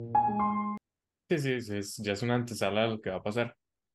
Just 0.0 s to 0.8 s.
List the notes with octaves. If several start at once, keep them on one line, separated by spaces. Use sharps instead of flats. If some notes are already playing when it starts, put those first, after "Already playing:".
Already playing: A#2
G#5
G#3
C6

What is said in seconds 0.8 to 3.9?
Sí, sí, sí, es- ya es una antesala de lo que va a pasar.